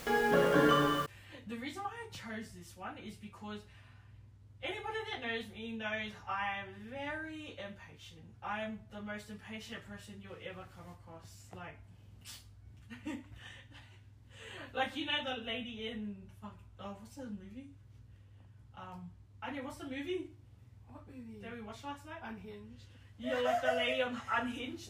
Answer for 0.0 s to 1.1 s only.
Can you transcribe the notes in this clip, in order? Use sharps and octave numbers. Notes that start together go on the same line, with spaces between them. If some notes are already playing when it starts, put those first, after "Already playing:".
A#3 G#4
C#3 F3 C#5 F6
D3 C#5 G6
D6 F#7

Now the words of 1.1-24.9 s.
The reason why I chose this one is because anybody that knows me knows I am very impatient. I am the most impatient person you'll ever come across. Like, like you know the lady in fuck. Oh, what's the movie? Um, Anya, what's the movie What movie? that we watched last night? Unhinged. Yeah, like the lady on Unhinged.